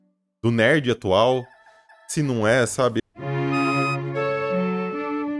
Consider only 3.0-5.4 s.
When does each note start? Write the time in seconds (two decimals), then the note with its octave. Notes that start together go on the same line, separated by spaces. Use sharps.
3.19 C#3 F4
3.52 D#6
4.15 A4 C#5
4.51 F#3
4.95 D4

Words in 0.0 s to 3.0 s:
do nerd atual, se não é, sabe?